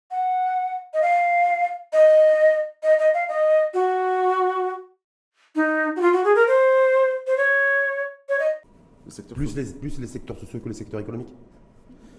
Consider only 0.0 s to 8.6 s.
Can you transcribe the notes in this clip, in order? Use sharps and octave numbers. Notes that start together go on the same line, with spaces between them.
F#5
D#5
F5
D#5
D#5
D#5
F5
D#5
F#4
D#4
F#4
F4
F#4
G#4
A#4
C5
C5
C#5
C#5
D#5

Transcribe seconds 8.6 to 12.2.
Le secteur Plus les, plus les secteurs sociaux que les secteurs économiques